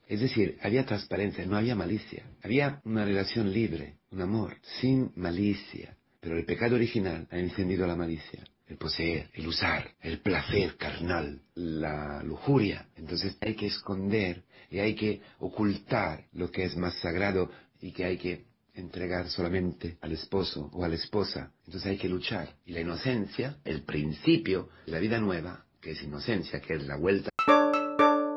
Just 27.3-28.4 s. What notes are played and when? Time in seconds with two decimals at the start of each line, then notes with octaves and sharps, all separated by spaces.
27.39 E6
27.48 D4 A4 C#5 D6
27.74 E6
27.99 D4 A4 C#5 D6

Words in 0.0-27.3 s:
Es decir, había transparencia, no había malicia. Había una relación libre, un amor, sin malicia. Pero el pecado original ha encendido la malicia. El poseer, el usar, el placer carnal, la lujuria. Entonces hay que esconder y hay que ocultar lo que es más sagrado y que hay que entregar solamente al esposo o a la esposa. Entonces hay que luchar. Y la inocencia, el principio la vida nueva, que es inocencia, que es la vuelta